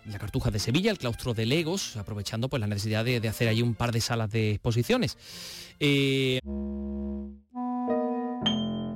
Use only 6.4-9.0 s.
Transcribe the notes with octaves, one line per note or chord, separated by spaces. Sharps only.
C#2
B3
A#3 D#5
F1 G7